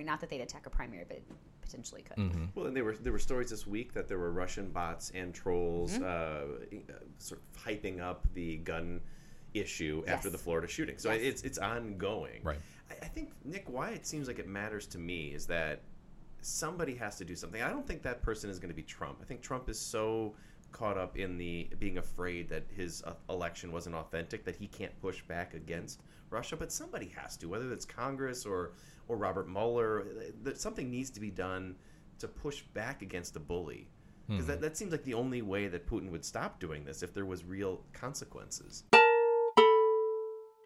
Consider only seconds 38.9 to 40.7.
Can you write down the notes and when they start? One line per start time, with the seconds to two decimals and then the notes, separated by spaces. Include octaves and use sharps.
38.93 A#4 A5
39.57 A4 B5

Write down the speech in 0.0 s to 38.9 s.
Not that they'd attack a primary, but it potentially could. Mm-hmm. Well, and there were there were stories this week that there were Russian bots and trolls uh, uh, sort of hyping up the gun issue after the Florida shooting. So Yes. it's it's ongoing. Right. I, I think Nick, why it seems like it matters to me is that somebody has to do something. I don't think that person is going to be Trump. I think Trump is so caught up in the being afraid that his uh, election wasn't authentic that he can't push back against Russia. But somebody has to, whether it's Congress or or Robert Mueller. That something needs to be done to push back against the bully. Because that, that seems like the only way that Putin would stop doing this if there was real consequences.